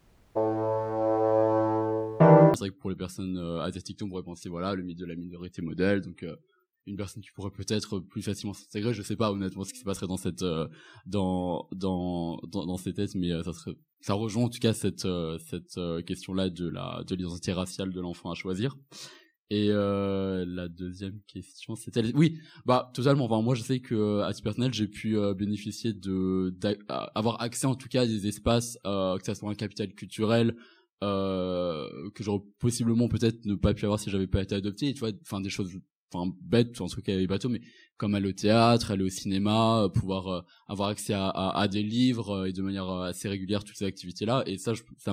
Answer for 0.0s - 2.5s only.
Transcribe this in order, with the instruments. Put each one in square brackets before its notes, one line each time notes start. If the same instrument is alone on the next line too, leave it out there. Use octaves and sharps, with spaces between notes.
[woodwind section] A2
[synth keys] D#3 E3 [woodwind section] G3 D4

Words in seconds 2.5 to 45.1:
C'est vrai que pour les personnes asiatiques, on pourrait penser voilà le mythe de la minorité modèle. Donc une personne qui pourrait peut-être plus facilement s'intégrer je sais pas honnêtement ce qui se passerait dans cette euh, dans, dans dans dans ces thèses mais euh, ça serait ça rejoint en tout cas cette euh, cette question là de la de l'identité raciale de l'enfant à choisir et la deuxième question c'était oui bah totalement. Enfin moi je sais que à titre personnel j'ai pu bénéficier de avoir accès en tout cas à des espaces que ça soit un capital culturel euh, que j'aurais possiblement peut-être ne pas pu avoir si j'avais pas été adopté tu vois. Enfin des choses enfin bête en tout cas les bateaux mais comme aller au théâtre aller au cinéma euh, pouvoir euh, avoir accès à, à, à, des livres euh, et de manière assez régulière toutes ces activités là et ça ça